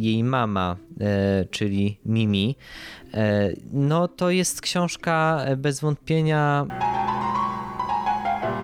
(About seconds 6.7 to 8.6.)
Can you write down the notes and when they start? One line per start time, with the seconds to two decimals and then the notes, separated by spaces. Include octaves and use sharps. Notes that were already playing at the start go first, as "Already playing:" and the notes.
Already playing: C#2 B2 F#3
6.81 G#5 A#5
6.94 G5 A5
7.07 A5 B5
7.21 A#5 C6
7.34 B5 C#6
7.79 B5
7.89 G#5 A#5
8.06 F#5 G#5
8.25 F5 G5
8.42 A#2 G3 E5 F#5